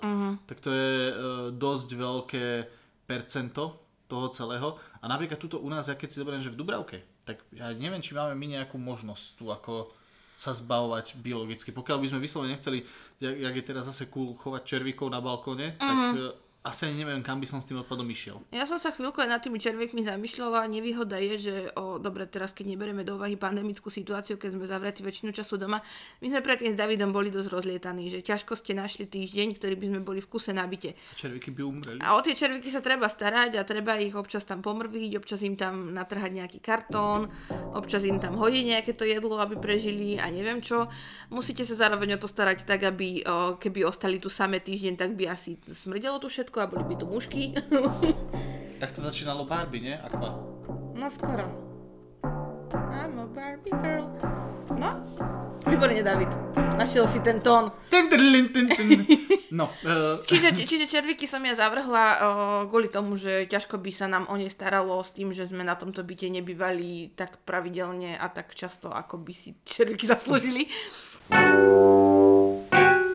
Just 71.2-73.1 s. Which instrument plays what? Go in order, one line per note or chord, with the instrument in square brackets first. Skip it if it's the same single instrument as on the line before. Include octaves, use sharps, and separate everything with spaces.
[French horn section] G2 [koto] F#4 A4
[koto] F#4 G4 G#5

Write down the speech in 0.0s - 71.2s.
Mhm. tak to je e, dosť veľké percento toho celého. A napríklad tuto u nás, ja keď si zoberiem, že v Dubravke, tak ja neviem, či máme my nejakú možnosť tu ako sa zbavovať biologicky. Pokiaľ by sme vyslovene nechceli, jak, jak je teraz zase cool chovať červíkov na balkóne, tak Mhm. e, asi ani neviem, kam by som s tým odpadom išiel. Ja som sa chvíľku aj nad tými červiekmi zamýšľala. Nevýhoda je, že o, dobre, teraz keď neberieme do úvahy pandemickú situáciu, keď sme zavretí väčšinu času doma, my sme predtým s Davidom boli dosť rozlietaní, že ťažko ste našli týždeň, ktorý by sme boli v kuse nabite. Červíky by umreli. A o tie červíky sa treba starať a treba ich občas tam pomrviť, občas im tam natrhať nejaký kartón, občas im tam hodiť nejaké to jedlo, aby prežili a neviem čo. Musíte sa zároveň o to starať tak, aby o, keby ostali tu samé týždeň, tak by asi smrdelo tu všetko a boli by tu mušky. Tak to začínalo Barbie, nie? Aqua. no skoro. I'm a Barbie girl. No, výborne David. Našiel si ten tón. No, uh, Čiže, či- čiže červíky som ja zavrhla o, kvôli tomu, že ťažko by sa nám o ne staralo s tým, že sme na tomto byte nebývali tak pravidelne a tak často, ako by si červíky zaslúžili.